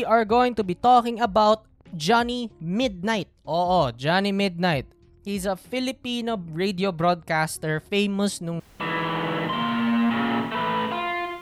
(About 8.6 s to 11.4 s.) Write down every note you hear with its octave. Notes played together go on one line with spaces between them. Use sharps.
G#2 E3
A#3 C6
A#2 C#3
A3 B4
F4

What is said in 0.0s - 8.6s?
are going to be talking about Johnny Midnight. Oo, Johnny Midnight. He's a Filipino radio broadcaster famous nung